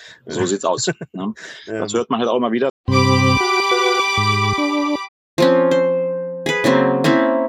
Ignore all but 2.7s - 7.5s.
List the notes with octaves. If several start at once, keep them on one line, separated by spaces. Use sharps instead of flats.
G2 C3 C4 G4 B5 D6
F#4
F#4 B4
G#2
D4
F3 C4 C#4
C5
G#4 B4
C#3 F#3 A#3 C4
A#3 C4 C#4 E4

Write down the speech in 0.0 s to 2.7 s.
So sieht's aus. Ne? Das hört man halt auch immer wieder.